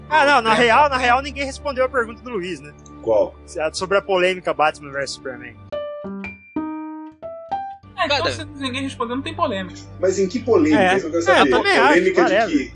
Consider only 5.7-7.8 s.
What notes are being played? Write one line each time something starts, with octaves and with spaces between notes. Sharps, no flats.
D5
G3
D7
D#4
E5
G5